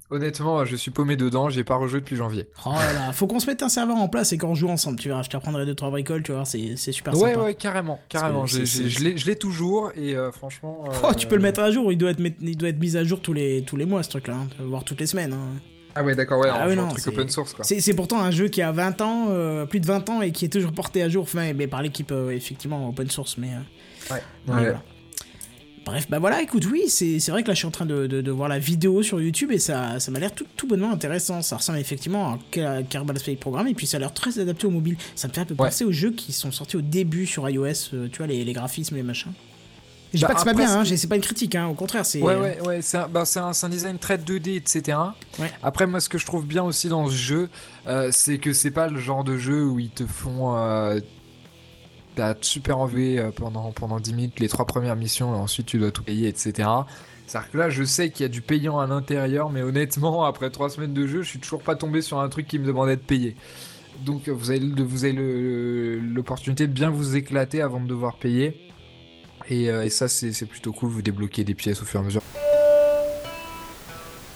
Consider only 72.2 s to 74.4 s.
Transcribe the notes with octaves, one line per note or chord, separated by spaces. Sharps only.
D4
D4
E4
E3